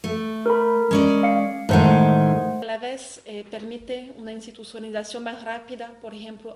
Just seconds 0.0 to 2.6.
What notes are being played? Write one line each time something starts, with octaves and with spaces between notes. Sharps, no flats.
A3
A#4 B5
G#3 C#4 D5
F5 C#7
A2 D#3 G#3 A3 C5 F#5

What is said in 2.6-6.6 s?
la vez eh, permite una institucionalización más rápida, por ejemplo,